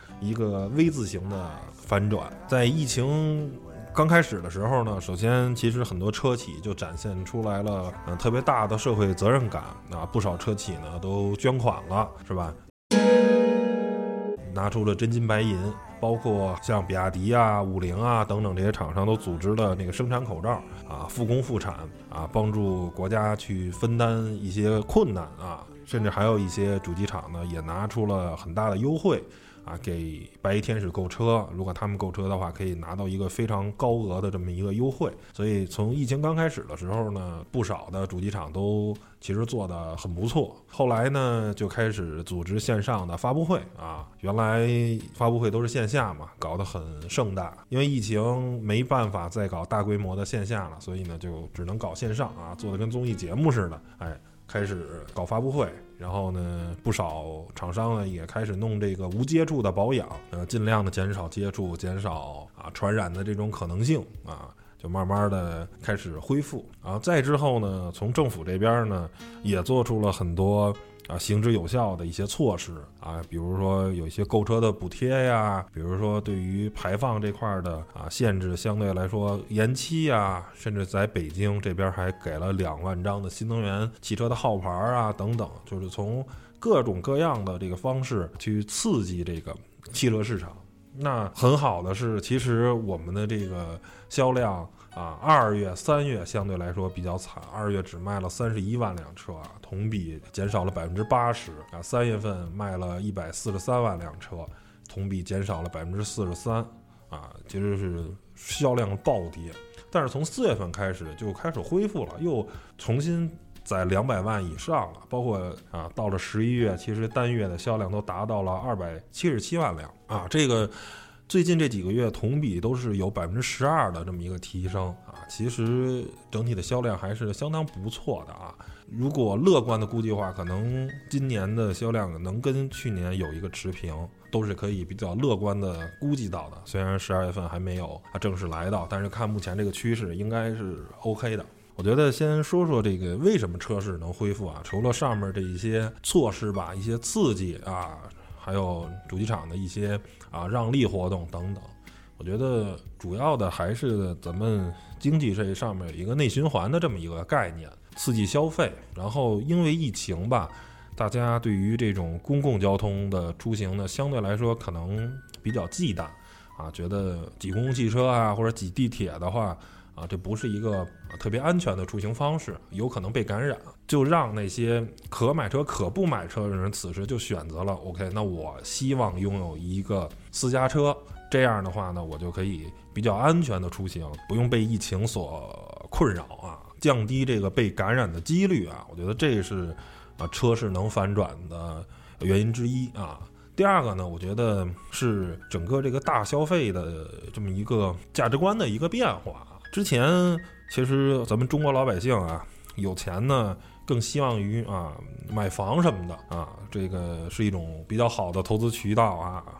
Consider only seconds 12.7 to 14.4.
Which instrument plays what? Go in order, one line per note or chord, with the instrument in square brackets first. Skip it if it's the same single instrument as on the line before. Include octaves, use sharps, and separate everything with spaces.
[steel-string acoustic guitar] G3 G#3 A#3 D#4 G#4 B4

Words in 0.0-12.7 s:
一个 V 字形的反转。在疫情刚开始的时候呢，首先其实很多车企就展现出来了，嗯、特别大的社会责任感啊，不少车企呢都捐款了，是吧？